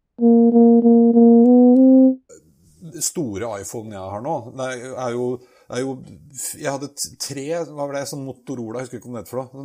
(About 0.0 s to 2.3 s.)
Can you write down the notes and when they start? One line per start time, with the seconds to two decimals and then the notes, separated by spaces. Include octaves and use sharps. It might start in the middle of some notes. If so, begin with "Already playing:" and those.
0.21 A#3
0.52 A#3
0.83 A#3
1.14 A#3
1.45 B3
1.76 C4